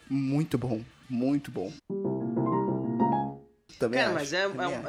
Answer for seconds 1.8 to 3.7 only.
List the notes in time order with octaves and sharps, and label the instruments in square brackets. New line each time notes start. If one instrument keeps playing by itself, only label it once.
[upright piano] G3
C2
A#2
C2
C6
G3 A#5
C2
A#2
C#2 A#5
G#5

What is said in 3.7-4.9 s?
Também Cara, acho, mas é, também é, acho.